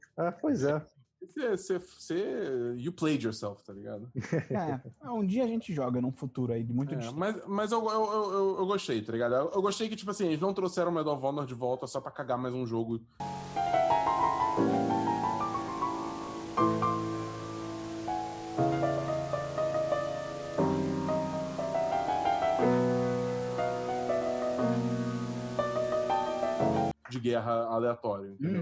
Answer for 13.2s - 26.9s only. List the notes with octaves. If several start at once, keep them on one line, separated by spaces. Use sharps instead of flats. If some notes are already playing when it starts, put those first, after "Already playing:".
Already playing: F#2 C#3 A3 G#5
F5 G5
F5
E5 F#5
G#5 A#5
A#5 C6
B5
A#5 C6
A5 B5
A2 E3 G3 A#3 C#4
F#5
F5 G5
G5 A5
G#5 A#5
A5 B5
D6
C#6
C6
B5 C#6
A2 E3 A3 C6 D6
C6 D6
F#5 G#5
E2 C#3 E3 D#5 F5
F5
D5 E5
D5
D#5
D5
D#5
D#5
D5
F#2 D#3 G3 C4
D#5
D#5
D5 E5
E5 F#5
F5 G5
F#5 G#5
F5 G5
E5 F#5
B2 F#3 B3
D#5 F5
F#5
F5
D5 E5
E5
D#5
D#5
B2 F#3 A#3 D#5
D5
D#5
D#5
G5 A5
D#5
D5 E5
F#2 C#3 E3 A3 E5 F#5
F5 G5